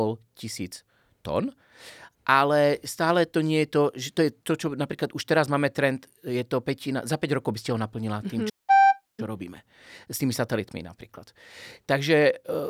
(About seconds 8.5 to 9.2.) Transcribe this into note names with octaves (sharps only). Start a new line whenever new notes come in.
G5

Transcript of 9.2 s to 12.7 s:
čo robíme. S tými satelitmi napríklad. Takže e,